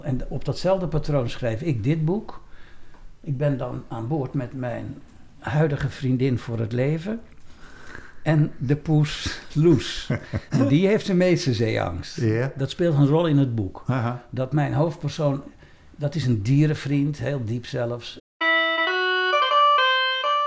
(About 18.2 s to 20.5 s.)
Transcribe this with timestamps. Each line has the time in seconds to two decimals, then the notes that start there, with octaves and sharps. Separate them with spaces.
18.41 E4
18.78 E4
18.87 F#4
19.33 D5
19.42 C5
19.51 D5
19.78 C5
20.24 D5